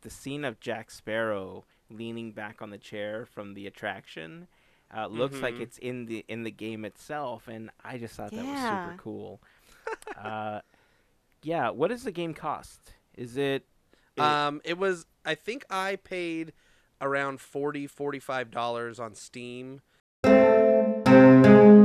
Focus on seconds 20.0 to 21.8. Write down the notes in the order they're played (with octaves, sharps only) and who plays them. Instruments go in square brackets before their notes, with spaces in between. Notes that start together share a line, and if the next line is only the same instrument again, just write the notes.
[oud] A3 C4
C3 C4
G#3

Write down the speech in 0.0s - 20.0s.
The scene of Jack Sparrow leaning back on the chair from the attraction uh, looks like Mhm. it's in the in the game itself, and I just thought that was super cool. uh, yeah, what does the game cost? Is it? it- Um, it was. I think I paid around 40 dollars on Steam.